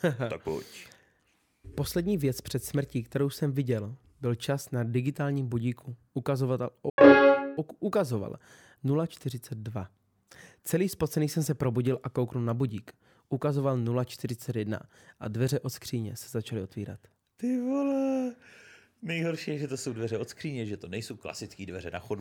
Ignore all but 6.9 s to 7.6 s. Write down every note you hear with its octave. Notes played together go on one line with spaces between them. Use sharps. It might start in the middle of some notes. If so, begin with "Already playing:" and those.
C#4 G#4 C#5